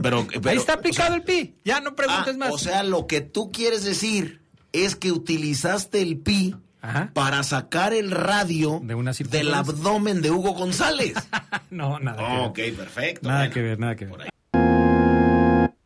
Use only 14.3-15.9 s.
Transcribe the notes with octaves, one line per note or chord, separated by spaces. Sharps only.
E2 A#3 C4 F4 G#5